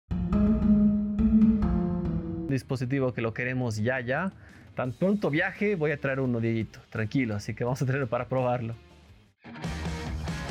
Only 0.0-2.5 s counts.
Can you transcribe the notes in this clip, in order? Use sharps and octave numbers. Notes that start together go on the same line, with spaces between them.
F3
G#3
A3
G#3
A3
G#3
F3
E3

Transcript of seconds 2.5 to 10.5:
dispositivo que lo queremos ya ya. Tan pronto viaje voy a traer uno, Dieguito, tranquilo, así que vamos a traerlo para probarlo.